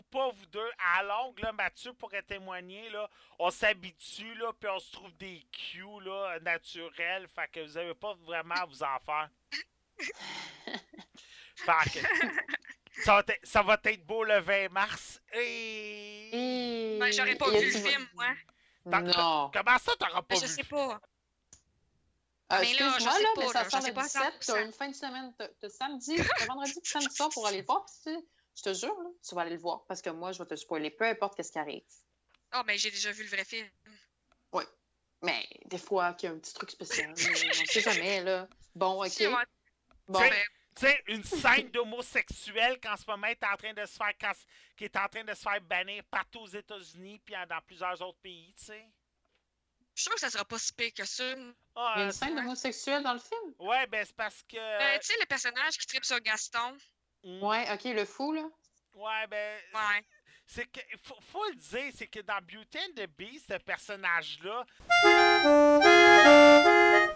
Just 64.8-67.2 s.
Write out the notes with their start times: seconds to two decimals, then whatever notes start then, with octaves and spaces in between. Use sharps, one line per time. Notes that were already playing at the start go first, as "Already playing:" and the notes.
64.90 F5
65.04 F4 G#4
65.17 G5
65.44 D4
65.81 G5
65.84 F4 G#4 G#5
66.17 D#5
66.24 D4 F5
66.64 F4 G#4
66.93 D#5